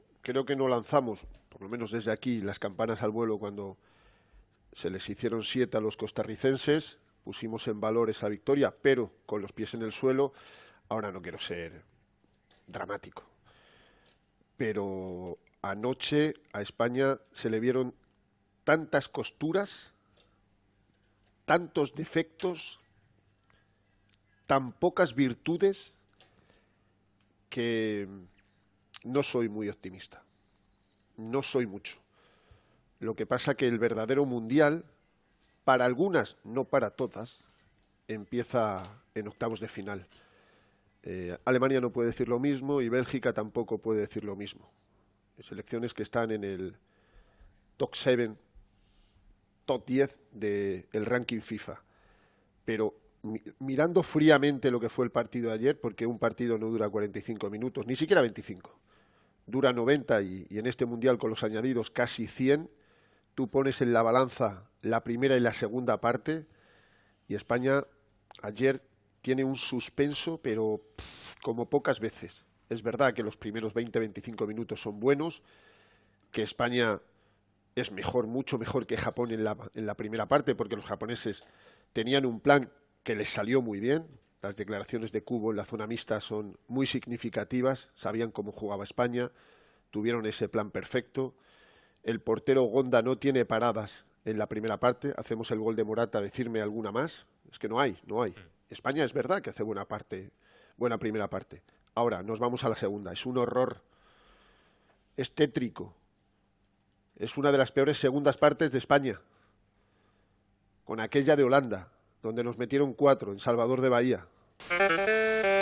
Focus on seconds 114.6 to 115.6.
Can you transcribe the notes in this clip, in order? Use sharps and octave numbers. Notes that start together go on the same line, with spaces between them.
F3
G3
E3
G3
A3
G3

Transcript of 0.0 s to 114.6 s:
creo que no lanzamos, por lo menos desde aquí, las campanas al vuelo cuando se les hicieron siete a los costarricenses, pusimos en valor esa victoria, pero con los pies en el suelo. Ahora no quiero ser dramático pero anoche a España se le vieron tantas costuras, tantos defectos, tan pocas virtudes que no soy muy optimista. No soy mucho. Lo que pasa que el verdadero mundial, para algunas, no para todas, empieza en octavos de final. Eh, Alemania no puede decir lo mismo y Bélgica tampoco puede decir lo mismo. Selecciones que están en el top 7, top 10 del ranking FIFA. Pero mirando fríamente lo que fue el partido de ayer, porque un partido no dura 45 minutos, ni siquiera 25, dura 90 y, en este mundial con los añadidos casi 100, tú pones en la balanza la primera y la segunda parte y España ayer tiene un suspenso, pero como pocas veces. Es verdad que los primeros 20-25 minutos son buenos, que España es mejor, mucho mejor que Japón en la, en la primera parte, porque los japoneses tenían un plan que les salió muy bien. Las declaraciones de Cubo en la zona mixta son muy significativas, sabían cómo jugaba España, tuvieron ese plan perfecto. El portero Gonda no tiene paradas en la primera parte, hacemos el gol de Morata, decirme alguna más, es que no hay, no hay. España es verdad que hace buena parte, buena primera parte. Ahora, nos vamos a la segunda. Es un horror. Es tétrico. Es una de las peores segundas partes de España. Con aquella de Holanda, donde nos metieron cuatro en Salvador de Bahía.